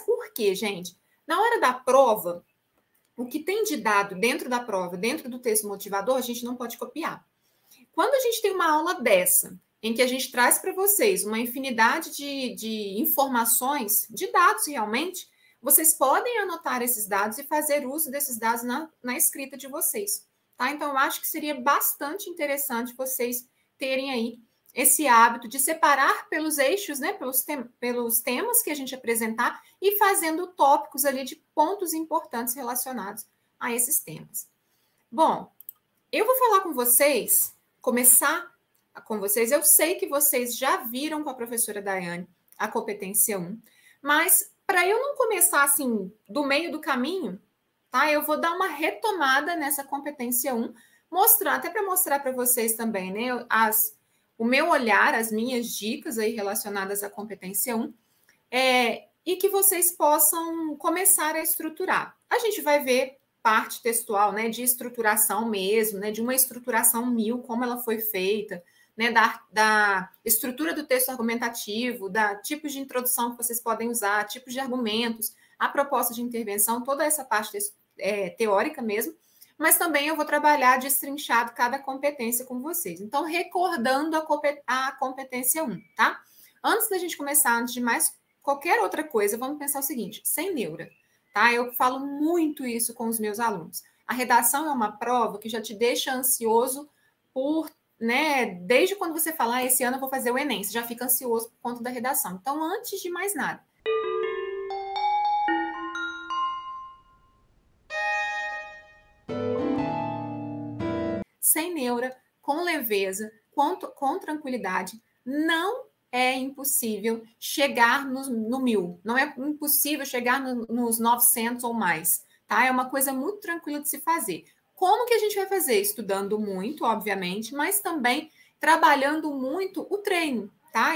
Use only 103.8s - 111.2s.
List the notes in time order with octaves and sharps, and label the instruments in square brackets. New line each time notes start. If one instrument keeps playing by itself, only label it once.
[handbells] A4
F#4
G4
G5
G#5
G#5
E4
C6
F6
C6
[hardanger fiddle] D#5 G#5
[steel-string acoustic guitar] G#2 B3 A4 B4 D5
A#3 C4 D4 E4
A#2 D#3 D4 E5 G#5 A5
F2 A2 G3 B3 E4 A#4